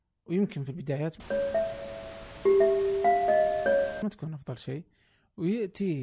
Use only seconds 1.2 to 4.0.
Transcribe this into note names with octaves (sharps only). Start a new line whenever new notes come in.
C#5
E5
G4
E5
F5
D#5
C#5